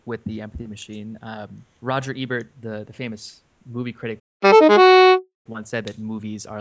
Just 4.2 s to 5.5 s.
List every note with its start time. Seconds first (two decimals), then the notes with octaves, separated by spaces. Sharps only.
4.43 G3
4.52 A4
4.60 D#4
4.69 G#3
4.77 F#4